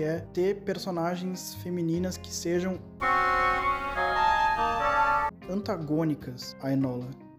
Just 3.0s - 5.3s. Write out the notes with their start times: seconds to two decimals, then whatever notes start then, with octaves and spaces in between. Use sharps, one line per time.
3.02 C4 C#4 F#4 C6 C#6
3.96 F#3 D#5 F5 G#5
4.15 A5 A#5
4.56 A#3 D#4 A5
4.80 C#4 A4 D5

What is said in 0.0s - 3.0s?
é ter personagens femininas que sejam